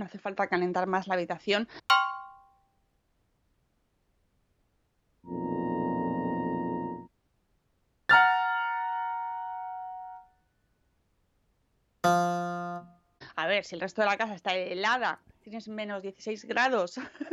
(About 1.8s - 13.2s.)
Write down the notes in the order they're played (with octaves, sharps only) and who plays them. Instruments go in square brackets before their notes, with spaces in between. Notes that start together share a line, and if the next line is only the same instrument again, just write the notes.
[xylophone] G5 C6 C#6 F6
[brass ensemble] B1 F2 A#2 A#5
[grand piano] F#5 A#5 F6 A6
[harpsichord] F3